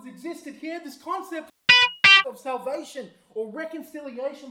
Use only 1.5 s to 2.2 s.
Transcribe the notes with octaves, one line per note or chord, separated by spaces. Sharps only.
B4
G4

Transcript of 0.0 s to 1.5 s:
was existed, He had this concept